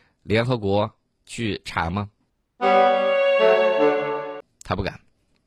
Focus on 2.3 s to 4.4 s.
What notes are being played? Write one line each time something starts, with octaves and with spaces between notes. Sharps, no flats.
G3 B3 C#5
F#3 A3
D3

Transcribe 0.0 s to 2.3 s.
联合国去查吗？